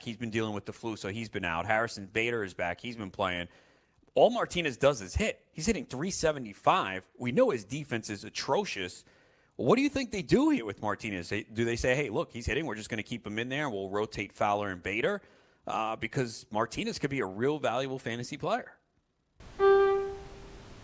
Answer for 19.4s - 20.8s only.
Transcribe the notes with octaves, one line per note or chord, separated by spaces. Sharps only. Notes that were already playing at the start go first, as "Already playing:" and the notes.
G4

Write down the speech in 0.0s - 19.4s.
He's been dealing with the flu, so he's been out. Harrison Bader is back. He's been playing. All Martinez does is hit. He's hitting 375. We know his defense is atrocious. What do you think they do here with Martinez? Do they say, hey, look, he's hitting. We're just going to keep him in there we'll rotate Fowler and Bader? Uh, because Martinez could be a real valuable fantasy player.